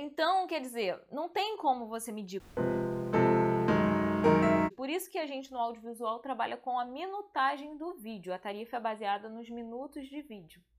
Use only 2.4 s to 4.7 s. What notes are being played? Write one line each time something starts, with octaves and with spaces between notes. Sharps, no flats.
C3 F3 G#3 B4
C3 F3 G#3 A4
F#2 D#3 G#3
F#2 D#3 G#3 A#4
E5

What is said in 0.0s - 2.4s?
Então, quer dizer, não tem como você medir.